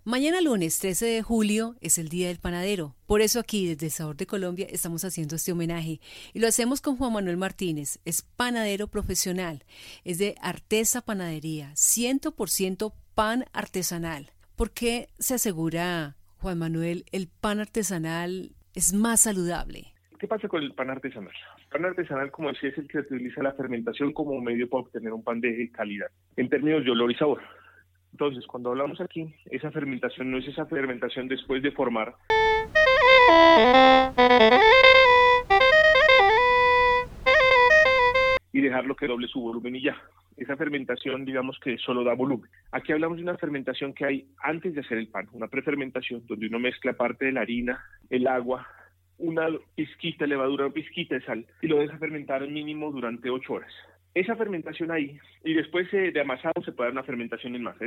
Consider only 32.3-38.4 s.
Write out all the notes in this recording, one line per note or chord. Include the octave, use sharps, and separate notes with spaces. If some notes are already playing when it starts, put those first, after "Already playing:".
Already playing: A4
D#5
C5
D#5
B4
C5
B4
E4
A3
B3
C4
B3
B3
A3
B3
G4
A4
C5
C5
C5
B4
G4
C5
D#5
D#5
C5
D#5
C5
G4
A4
B4
C5
D#5
C5
C5
B4
D#5
C5
B4
C5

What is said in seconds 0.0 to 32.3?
Mañana lunes 13 de julio es el Día del Panadero. Por eso aquí desde el Sabor de Colombia estamos haciendo este homenaje y lo hacemos con Juan Manuel Martínez. Es panadero profesional, es de Artesa Panadería, 100% pan artesanal. ¿Por qué se asegura, Juan Manuel, el pan artesanal es más saludable? ¿Qué pasa con el pan artesanal? Pan artesanal, como decía, es el que utiliza la fermentación como medio para obtener un pan de calidad, en términos de olor y sabor. Entonces, cuando hablamos aquí, esa fermentación no es esa fermentación después de formar